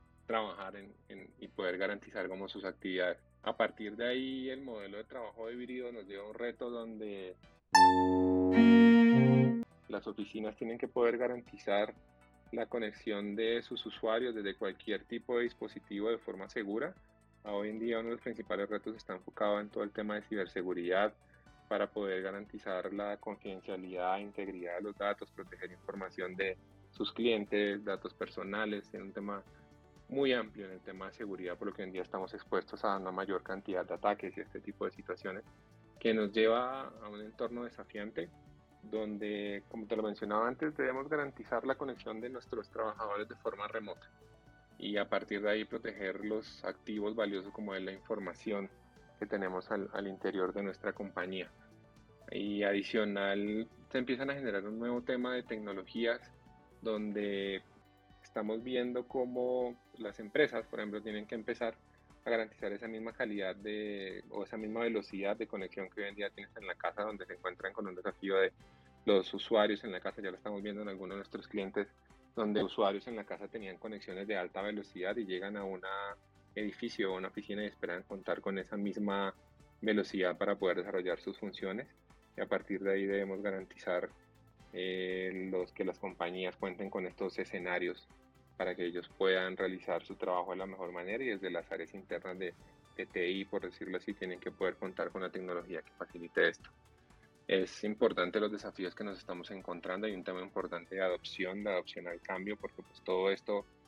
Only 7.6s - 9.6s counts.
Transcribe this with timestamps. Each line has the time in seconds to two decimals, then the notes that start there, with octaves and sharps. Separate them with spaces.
7.75 F#2 A5
8.53 A#3
9.13 C3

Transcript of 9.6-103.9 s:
las oficinas tienen que poder garantizar la conexión de sus usuarios desde cualquier tipo de dispositivo de forma segura. Hoy en día uno de los principales retos está enfocado en todo el tema de ciberseguridad para poder garantizar la confidencialidad e integridad de los datos, proteger información de sus clientes, datos personales, en un tema muy amplio en el tema de seguridad, por lo que hoy en día estamos expuestos a una mayor cantidad de ataques y este tipo de situaciones que nos lleva a un entorno desafiante donde, como te lo mencionaba antes, debemos garantizar la conexión de nuestros trabajadores de forma remota y a partir de ahí proteger los activos valiosos como es la información que tenemos al, interior de nuestra compañía. Y adicional se empiezan a generar un nuevo tema de tecnologías donde estamos viendo cómo las empresas, por ejemplo, tienen que empezar garantizar esa misma calidad de, o esa misma velocidad de conexión que hoy en día tienes en la casa, donde se encuentran con un desafío de los usuarios en la casa, ya lo estamos viendo en algunos de nuestros clientes, donde usuarios en la casa tenían conexiones de alta velocidad y llegan a un edificio o una oficina y esperan contar con esa misma velocidad para poder desarrollar sus funciones. Y a partir de ahí debemos garantizar eh, los que las compañías cuenten con estos escenarios para que ellos puedan realizar su trabajo de la mejor manera y desde las áreas internas de, de TI, por decirlo así, tienen que poder contar con la tecnología que facilite esto. Es importante los desafíos que nos estamos encontrando. Hay un tema importante de adopción, de adopción al cambio, porque pues todo esto,